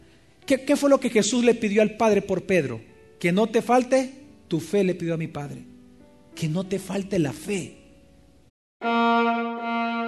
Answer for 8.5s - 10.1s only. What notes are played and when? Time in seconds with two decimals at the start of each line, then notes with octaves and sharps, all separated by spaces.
8.83 A#3
9.59 A#3